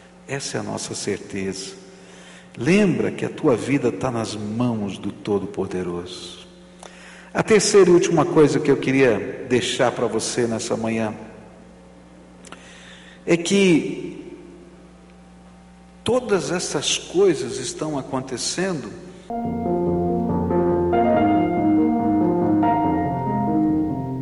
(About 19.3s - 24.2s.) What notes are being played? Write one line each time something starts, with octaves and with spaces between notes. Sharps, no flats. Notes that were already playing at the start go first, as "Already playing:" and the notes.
Already playing: A#3 F5
F2
F3
F2
A#3
F2
F3
F2
A#3 F5
D#5
G#2 F5
F3
G#2
A#3
G#2
F3
G#2
D#3 F5 A#5
F2
C3
G#3
D#3
F2
C3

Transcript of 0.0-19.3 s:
Essa é a nossa certeza. Lembra que a tua vida está nas mãos do Todo-Poderoso. A terceira e última coisa que eu queria deixar para você nessa manhã é que todas essas coisas estão acontecendo